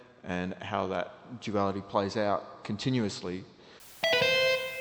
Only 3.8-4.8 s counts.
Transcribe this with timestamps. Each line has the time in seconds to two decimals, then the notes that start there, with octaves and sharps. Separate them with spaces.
4.04 E5
4.13 B4
4.22 C5